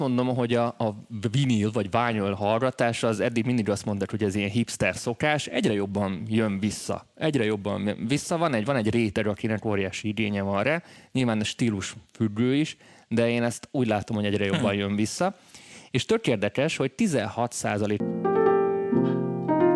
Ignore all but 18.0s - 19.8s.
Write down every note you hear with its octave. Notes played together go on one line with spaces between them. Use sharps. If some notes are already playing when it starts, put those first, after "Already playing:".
Already playing: A#2 F3 A3 C4 A#4
G4
A4
G4
C3 F3 A#3
D#4
F4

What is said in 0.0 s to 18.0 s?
mondom, hogy a, a vinil vagy ványol hallgatás az eddig mindig azt mondták, hogy ez ilyen hipster szokás, egyre jobban jön vissza. Egyre jobban vissza. Van egy, van egy réteg, akinek óriási igénye van rá, nyilván a stílus függő is, de én ezt úgy látom, hogy egyre jobban jön vissza. És tök érdekes, hogy 16%